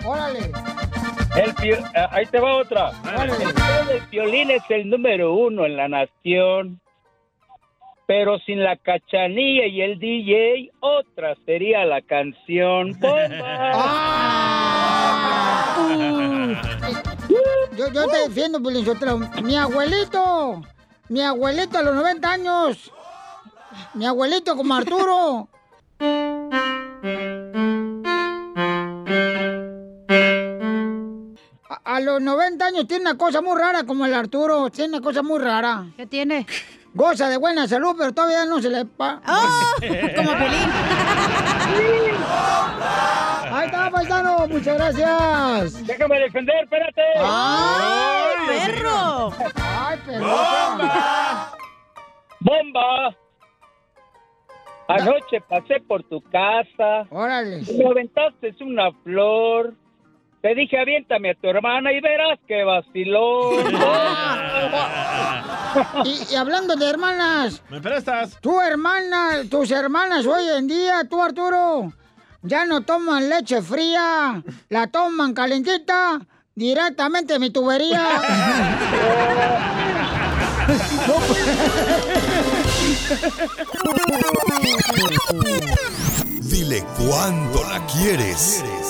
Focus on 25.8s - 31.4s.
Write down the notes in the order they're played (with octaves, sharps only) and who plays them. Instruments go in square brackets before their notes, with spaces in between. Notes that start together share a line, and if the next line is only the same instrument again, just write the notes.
[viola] D4
C4
G3
A3
F4
F3
G3
G3
A3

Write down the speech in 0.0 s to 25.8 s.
Órale. El pio- eh, ahí te va otra. El show del violín es el número uno en la nación. Pero sin la cachanilla y el DJ, otra sería la canción. ¡Bomba! Yo, yo te defiendo, Piolín Sotelo. Mi abuelito, mi abuelito a los 90 años, mi abuelito como Arturo,